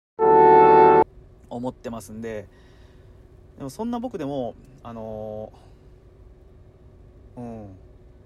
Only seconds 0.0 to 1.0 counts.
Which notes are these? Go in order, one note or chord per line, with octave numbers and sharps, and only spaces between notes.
E2 D#3 G3 C4 F#4 A4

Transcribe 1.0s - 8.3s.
思ってますんででもそんな僕でもあの、うん。